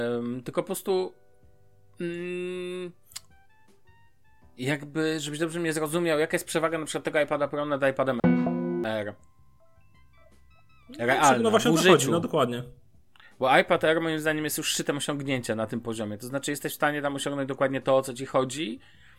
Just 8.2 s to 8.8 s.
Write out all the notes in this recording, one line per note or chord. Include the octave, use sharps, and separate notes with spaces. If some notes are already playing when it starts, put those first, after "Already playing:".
F3 B3
F3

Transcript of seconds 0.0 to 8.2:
Tylko po prostu mm, jakby, żebyś dobrze mnie zrozumiał, jaka jest przewaga na przykład tego iPada Pro nad iPadem